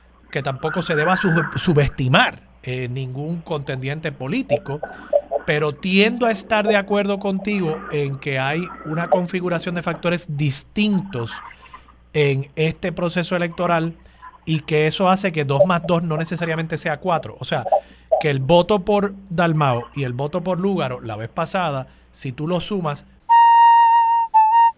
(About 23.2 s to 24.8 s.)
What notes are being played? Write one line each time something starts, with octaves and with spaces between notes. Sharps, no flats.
A#5
A5
A#5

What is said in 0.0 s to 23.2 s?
que tampoco se deba subestimar eh, ningún contendiente político, pero tiendo a estar de acuerdo contigo en que hay una configuración de factores distintos en este proceso electoral y que eso hace que 2 más 2 no necesariamente sea 4. O sea, que el voto por Dalmao y el voto por Lúgaro la vez pasada, si tú lo sumas,